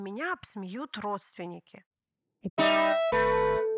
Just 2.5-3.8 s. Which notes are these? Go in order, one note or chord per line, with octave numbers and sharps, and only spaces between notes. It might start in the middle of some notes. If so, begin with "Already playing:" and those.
G3 D#4 E5
G#1 A3 B4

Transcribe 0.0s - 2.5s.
меня обсмеют родственники. И